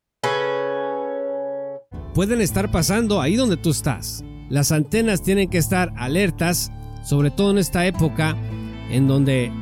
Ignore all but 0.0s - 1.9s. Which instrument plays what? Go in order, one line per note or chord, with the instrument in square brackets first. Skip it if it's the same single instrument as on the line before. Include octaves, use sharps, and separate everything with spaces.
[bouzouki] C#3 C#4 A4 B4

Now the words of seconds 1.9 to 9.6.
pueden estar pasando ahí donde tú estás. Las antenas tienen que estar alertas, sobre todo en esta época en donde